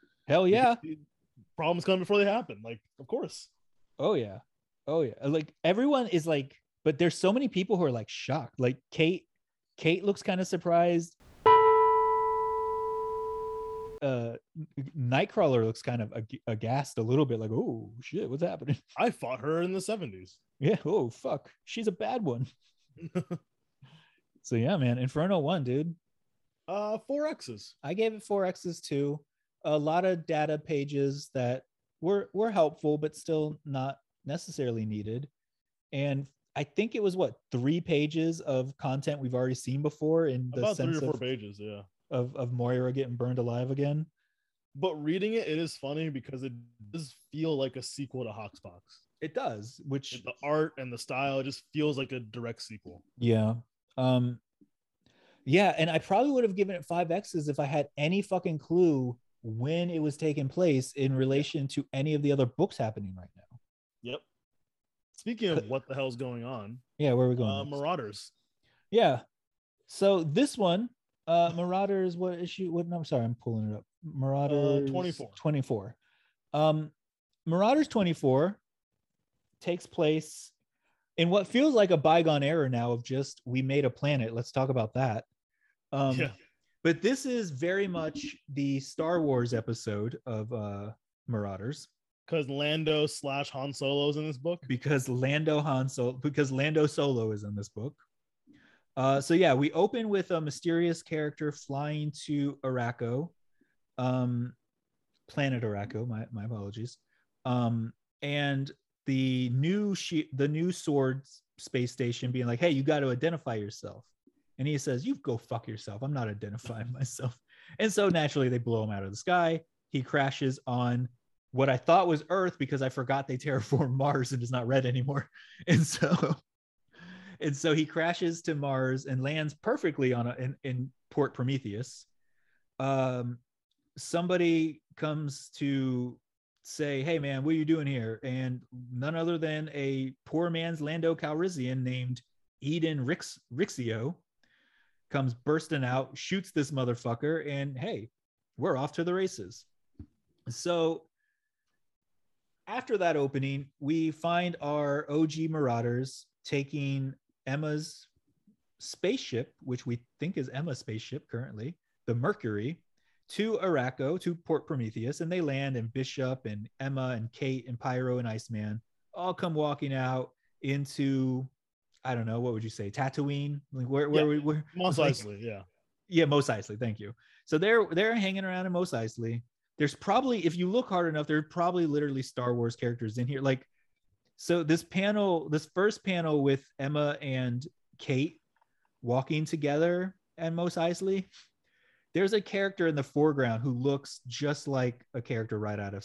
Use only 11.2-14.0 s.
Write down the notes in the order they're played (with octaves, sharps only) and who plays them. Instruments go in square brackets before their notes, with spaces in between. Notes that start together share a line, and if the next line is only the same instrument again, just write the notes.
[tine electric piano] A4 B5